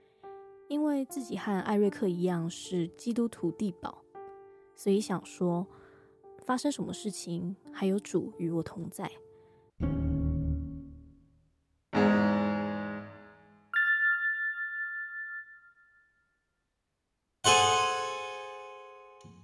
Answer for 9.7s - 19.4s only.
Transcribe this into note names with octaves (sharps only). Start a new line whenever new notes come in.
D1 D#2 D#3 C#4
E2 G#2 G#3
F6 A6
G#4 A4 C5 F#5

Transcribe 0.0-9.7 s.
因为自己和艾瑞克一样是基督徒地堡，所以想说发生什么事情还有主与我同在，